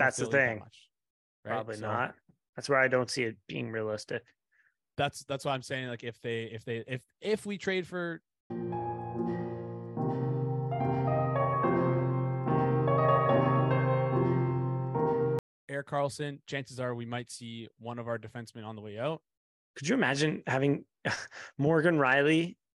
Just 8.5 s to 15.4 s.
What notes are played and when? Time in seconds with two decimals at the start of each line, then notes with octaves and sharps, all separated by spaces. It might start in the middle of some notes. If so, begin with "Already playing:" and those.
Already playing: A#2 F3 G5
8.72 G#5
9.14 A#2 F3
9.97 C3 D#3
10.71 F5
10.80 C3 D#3 G5
11.07 D#5
11.36 C#5
11.63 C3 F3 C5
12.46 C3 D#3
12.88 C#5
12.98 D#5
13.08 C#5
13.29 C3 D#3 C#5
13.71 C5
14.12 C3 F3
14.95 C3 D#3 A#4